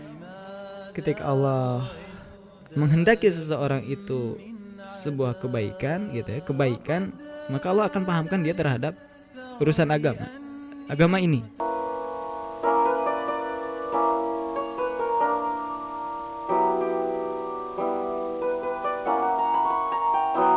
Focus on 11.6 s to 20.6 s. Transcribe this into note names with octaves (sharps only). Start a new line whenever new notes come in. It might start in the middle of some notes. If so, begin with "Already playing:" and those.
Already playing: A#3 C#4 E4 B4
A#3 C#4 E4 A#4
B4
D5
D5
A#3 C#4 E4
C#5
B4
A#4
A#3 D4 A#4
F#3 B3 E4 G4
G4
G3 B3 E4
B4
B4
D5
A#3 C#4 E4 F#5
F#5
A#5
B5
C#6
B5
A#5
G5
F#3 B3 E4 G5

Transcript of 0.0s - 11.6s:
ketika Allah menghendaki seseorang itu sebuah kebaikan gitu ya kebaikan maka Allah akan pahamkan dia terhadap urusan agama agama ini